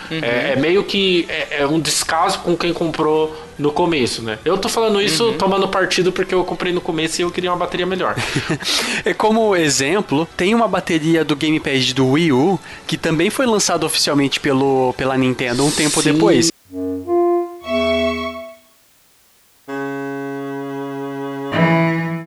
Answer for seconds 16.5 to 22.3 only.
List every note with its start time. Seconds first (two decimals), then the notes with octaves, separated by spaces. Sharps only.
16.68 F#2
17.05 F4
17.64 E2 E5 C#6
19.69 C#3
21.53 E3